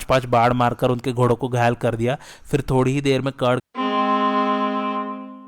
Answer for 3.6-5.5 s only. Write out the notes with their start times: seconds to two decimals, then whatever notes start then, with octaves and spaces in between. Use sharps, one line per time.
3.76 G#3 C4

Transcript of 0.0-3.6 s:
पाँच बाढ़ मारकर उनके घोड़ों को घायल कर दिया। फिर थोड़ी ही देर में कर्ण